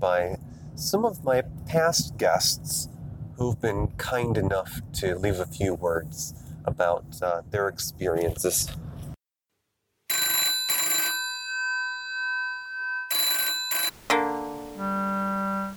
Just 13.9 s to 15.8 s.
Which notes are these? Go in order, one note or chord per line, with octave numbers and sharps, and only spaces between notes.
D3 A#3
G3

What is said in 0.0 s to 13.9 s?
by some of my past guests who've been kind enough to leave a few words about uh, their experiences.